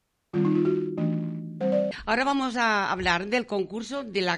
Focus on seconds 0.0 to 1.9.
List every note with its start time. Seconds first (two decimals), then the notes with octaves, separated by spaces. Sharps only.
0.33 D#3 G3 C4 F4
0.45 D#4
0.55 F4
0.65 F#4
0.97 E3 A3 D4
1.61 G3 C4 C5
1.72 D5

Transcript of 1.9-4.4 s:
Ahora vamos a hablar del concurso de la